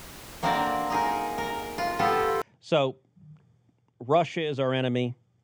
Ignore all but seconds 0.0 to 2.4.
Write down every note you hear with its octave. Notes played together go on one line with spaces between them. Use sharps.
A#3 C4 D4 F#4 A#4 D5
D#4 G#4 A#4
A#4
F4
B3 C4 F4 G4 A4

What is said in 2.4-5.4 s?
So, Russia is our enemy,